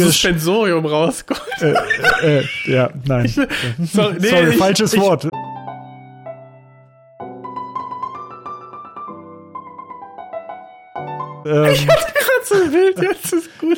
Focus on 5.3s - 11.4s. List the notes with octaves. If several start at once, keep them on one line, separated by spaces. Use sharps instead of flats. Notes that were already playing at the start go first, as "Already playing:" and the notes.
C3 G3 D4 A5
A5
G5
F#5
E5
B2 G3 C4 F#5
B5
B5
C6
B5
B5
C6
D6
E6
D6
E6
D6
E6
D6
G2 E3 B3 D4 C6
C6
B5
C6
B5
G5
F#5
E5
F#5
D3 F#3 B3 D4 F#5
A5
C6